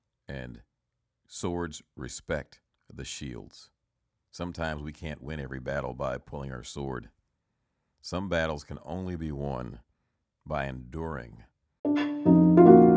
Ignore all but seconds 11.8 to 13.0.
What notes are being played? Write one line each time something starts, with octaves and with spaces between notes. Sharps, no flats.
D4
F2 D#4
F4
A#3 F#4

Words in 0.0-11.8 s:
and swords respect the shields. Sometimes we can't win every battle by pulling our sword. Some battles can only be won by enduring